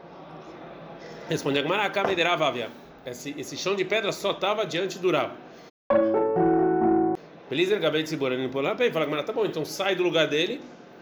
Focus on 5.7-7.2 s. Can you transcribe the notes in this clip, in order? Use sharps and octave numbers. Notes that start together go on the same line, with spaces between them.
A2 C#5
A4
E3 F#4
F#4
A2 F#4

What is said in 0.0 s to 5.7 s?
Responde Agmará, esse, esse chão de pedra só estava diante do Rav.